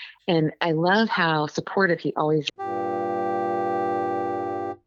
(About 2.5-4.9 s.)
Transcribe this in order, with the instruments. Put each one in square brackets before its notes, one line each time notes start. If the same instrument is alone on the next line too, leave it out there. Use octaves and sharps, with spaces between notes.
[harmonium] G2 A#2 [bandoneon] G4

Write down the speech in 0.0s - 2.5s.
And I love how supportive he always